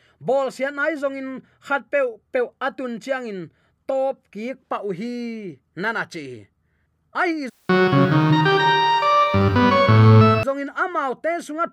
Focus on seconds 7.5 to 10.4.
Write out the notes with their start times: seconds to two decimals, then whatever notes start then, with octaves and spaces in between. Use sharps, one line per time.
7.69 F#3
7.92 C#3
8.11 D#3
8.32 A#5
8.45 G4
8.59 A#5
9.02 D5
9.34 G2
9.56 B3
9.71 C#5
9.88 A2
10.21 E5